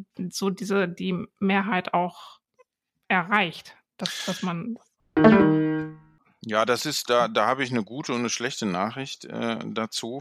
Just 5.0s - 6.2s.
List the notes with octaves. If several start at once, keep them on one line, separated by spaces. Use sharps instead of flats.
D#3
A3
G3
D#3